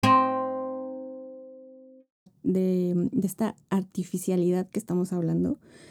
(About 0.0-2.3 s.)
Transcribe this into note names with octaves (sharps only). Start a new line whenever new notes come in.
C4 D#4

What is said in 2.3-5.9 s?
de, de esta artificialidad que estamos hablando,